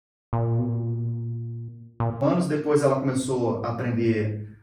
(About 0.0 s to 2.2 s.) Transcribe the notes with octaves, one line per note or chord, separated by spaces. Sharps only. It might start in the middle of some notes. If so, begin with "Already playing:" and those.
A#2
B2
A#2
A#2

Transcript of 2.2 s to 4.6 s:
anos, depois ela começou a aprender